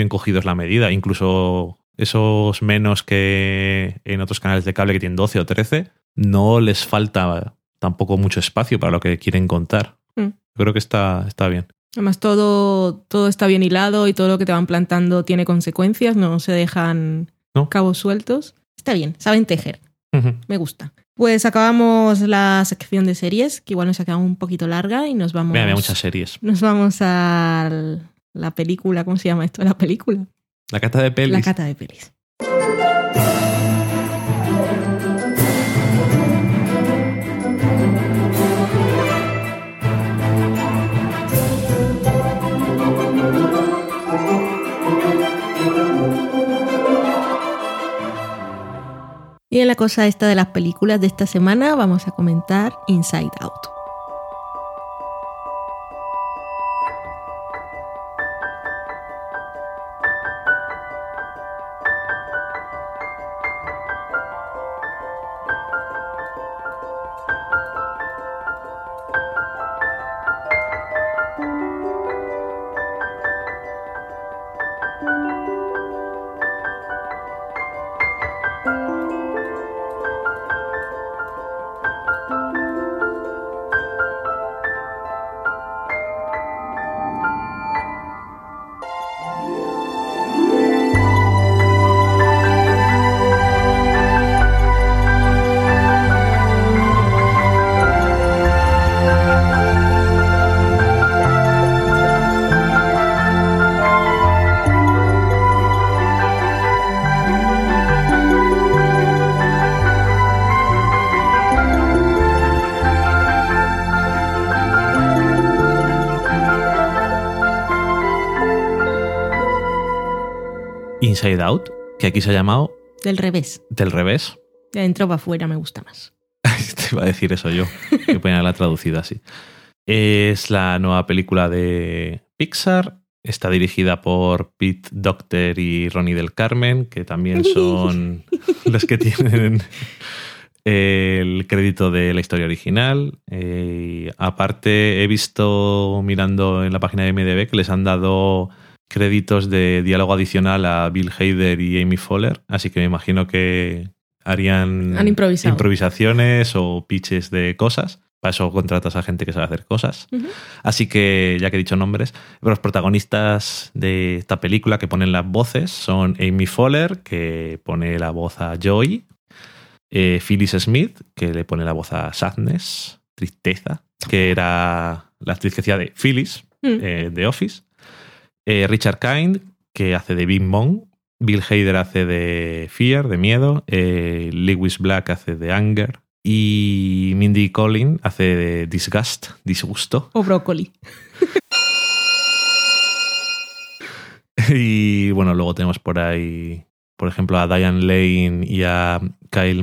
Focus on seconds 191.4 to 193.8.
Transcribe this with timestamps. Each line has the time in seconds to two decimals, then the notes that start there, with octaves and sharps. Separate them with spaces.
191.52 F6 D#7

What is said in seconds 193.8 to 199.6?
Y bueno, luego tenemos por ahí, por ejemplo, a Diane Lane y a Kyle